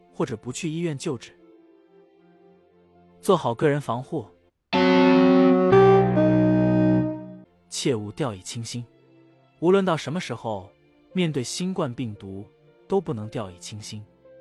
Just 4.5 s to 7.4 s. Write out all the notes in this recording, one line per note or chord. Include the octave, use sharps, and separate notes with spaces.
F#3 C4 A5
B1 G4
D#4